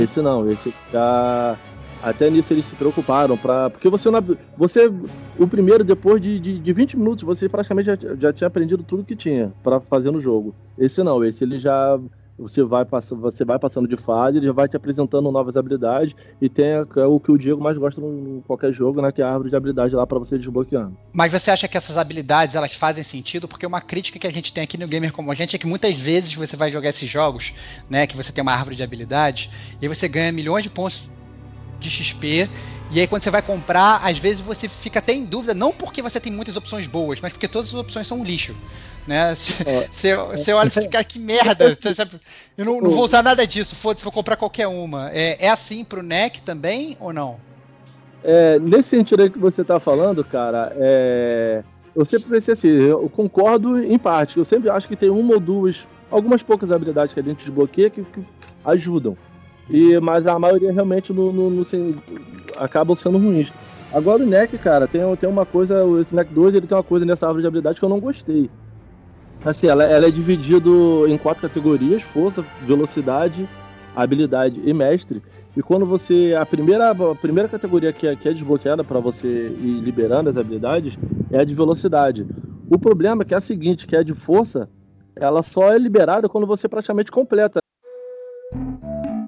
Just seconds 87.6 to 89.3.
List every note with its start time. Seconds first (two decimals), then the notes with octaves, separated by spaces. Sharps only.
87.84 B4
88.52 E1 B3 C4
88.82 D2 E5
89.04 A3 C#4